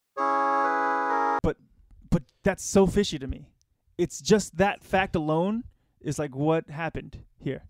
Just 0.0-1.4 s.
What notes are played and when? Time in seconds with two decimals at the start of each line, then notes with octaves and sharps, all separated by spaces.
0.17 C#4 E4 G#4 C#5
0.64 B4
1.09 A#4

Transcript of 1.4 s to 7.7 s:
but but that's so fishy to me. It's just that fact alone is like what happened here.